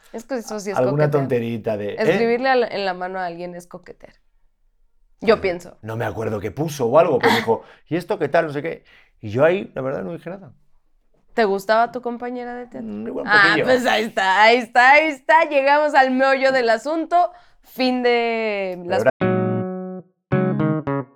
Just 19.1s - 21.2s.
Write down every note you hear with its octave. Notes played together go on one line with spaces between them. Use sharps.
A#2 F#3 G#3 D#4
C#3 F#3 G#3 D#4
D#3
C#3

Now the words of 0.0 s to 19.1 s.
Es que eso sí es alguna tonterita de... ¿eh? Escribirle en la mano a alguien es coquetear. Yo pienso. No me acuerdo qué puso o algo, pero dijo, ¿y esto qué tal? No sé qué. Y yo ahí, la verdad, no dije nada. ¿Te gustaba tu compañera de teatro? Mm, igual Ah, pues ahí está, ahí está, ahí está. Llegamos al meollo del asunto. Fin de las tú.